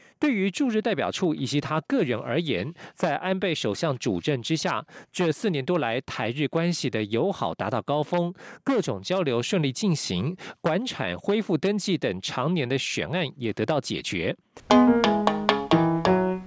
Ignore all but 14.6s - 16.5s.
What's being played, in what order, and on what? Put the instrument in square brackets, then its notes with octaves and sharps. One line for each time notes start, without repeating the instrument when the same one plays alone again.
[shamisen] G#3 [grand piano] B3
[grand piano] A#3
[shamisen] E3 [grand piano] G#3
[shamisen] D#3
C#3
[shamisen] D#3 [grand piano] E3
[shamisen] E3 [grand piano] F#3